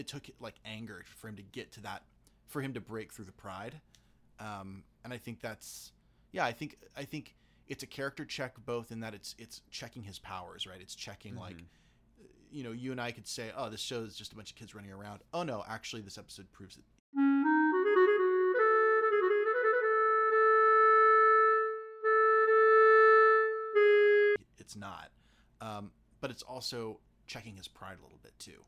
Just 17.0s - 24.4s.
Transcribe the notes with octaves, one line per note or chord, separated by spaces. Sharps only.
C#4
D#4
F#4
G#4
F#4
G#4
F#4
B4
A4
A4
G#4
F#4
G#4
A4
B4
A4
B4
A4
A4
A4
A4
G#4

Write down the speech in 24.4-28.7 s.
it's not. Um, but it's also checking his pride a little bit too.